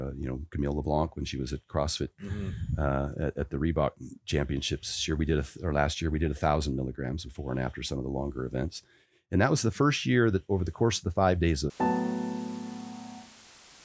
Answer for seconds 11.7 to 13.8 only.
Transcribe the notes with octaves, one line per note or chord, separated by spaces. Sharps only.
A2 F#3 B3 A5